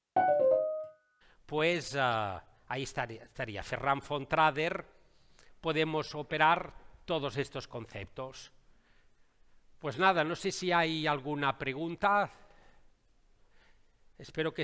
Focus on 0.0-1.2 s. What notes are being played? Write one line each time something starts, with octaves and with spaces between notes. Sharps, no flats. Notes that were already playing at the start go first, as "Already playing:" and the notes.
F#5
D5
C5
D#5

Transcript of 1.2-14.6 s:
pues uh, ahí estaría, estaría Ferran Fontrader, podemos operar todos estos conceptos. Pues nada, no sé si hay alguna pregunta. Espero que